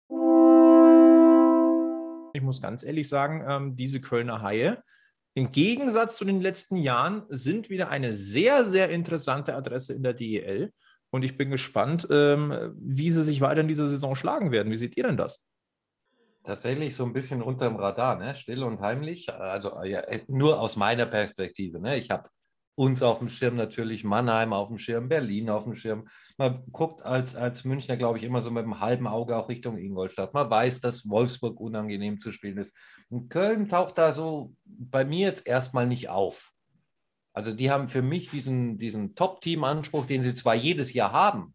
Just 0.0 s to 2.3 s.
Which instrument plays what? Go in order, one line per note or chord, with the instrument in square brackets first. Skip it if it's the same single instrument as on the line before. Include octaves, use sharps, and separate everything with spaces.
[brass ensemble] C4 E4